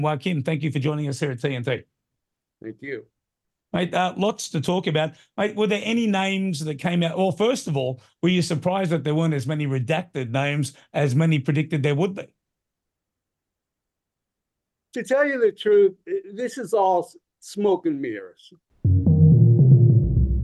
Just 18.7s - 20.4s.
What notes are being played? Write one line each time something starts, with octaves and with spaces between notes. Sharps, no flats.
F#2
D#3
A#2
C3
A#2
A2
G#1
C2